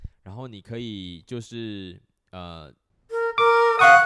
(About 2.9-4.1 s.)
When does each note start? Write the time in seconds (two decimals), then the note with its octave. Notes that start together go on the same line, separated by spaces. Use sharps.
3.11 A#4
3.38 A#4 D6
3.79 F5 F#5 C#6 D#6